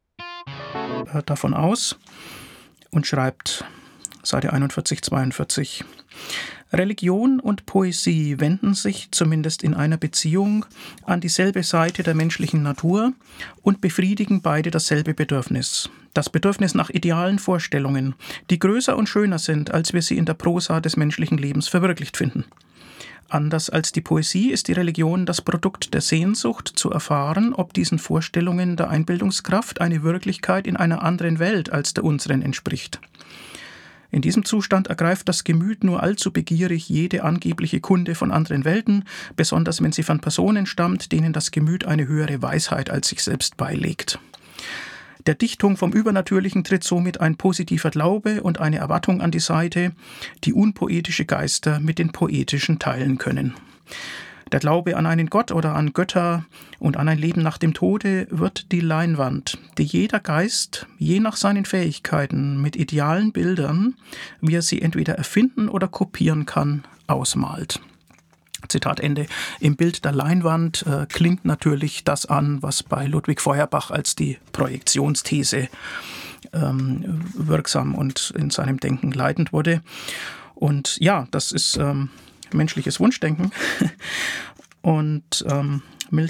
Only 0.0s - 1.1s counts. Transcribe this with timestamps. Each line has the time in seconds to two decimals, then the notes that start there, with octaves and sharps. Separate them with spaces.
0.20 F4
0.47 E2 C#3
0.60 D5
0.75 C#3 A3 F#4 A4
0.89 B2 A3 E4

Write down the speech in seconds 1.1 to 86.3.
äh, davon aus und schreibt Seite 41, 42. Religion und Poesie wenden sich, zumindest in einer Beziehung, an dieselbe Seite der menschlichen Natur und befriedigen beide dasselbe Bedürfnis. Das Bedürfnis nach idealen Vorstellungen, die größer und schöner sind, als wir sie in der Prosa des menschlichen Lebens verwirklicht finden. Anders als die Poesie ist die Religion das Produkt der Sehnsucht zu erfahren, ob diesen Vorstellungen der Einbildungskraft eine Wirklichkeit in einer anderen Welt als der unseren entspricht. In diesem Zustand ergreift das Gemüt nur allzu begierig jede angebliche Kunde von anderen Welten, besonders wenn sie von Personen stammt, denen das Gemüt eine höhere Weisheit als sich selbst beilegt. Der Dichtung vom Übernatürlichen tritt somit ein positiver Glaube und eine Erwartung an die Seite, die unpoetische Geister mit den poetischen teilen können. Der Glaube an einen Gott oder an Götter und an ein Leben nach dem Tode wird die Leinwand, die jeder Geist, je nach seinen Fähigkeiten, mit idealen Bildern, wie er sie entweder erfinden oder kopieren kann, ausmalt. Zitat Ende. Im Bild der Leinwand äh, klingt natürlich das an, was bei Ludwig Feuerbach als die Projektionsthese ähm, wirksam und in seinem Denken leitend wurde. Und ja, das ist ähm, menschliches Wunschdenken. Und ähm, Mill